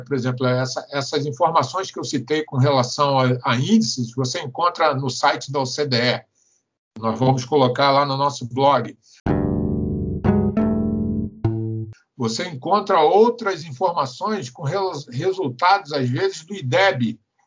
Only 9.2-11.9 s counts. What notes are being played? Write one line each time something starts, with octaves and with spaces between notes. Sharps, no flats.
F1 D2 G2
C#2 G2 F#3 G#3
E1 G2 A3
A2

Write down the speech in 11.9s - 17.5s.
você encontra outras informações com resultados, às vezes, do IDEB,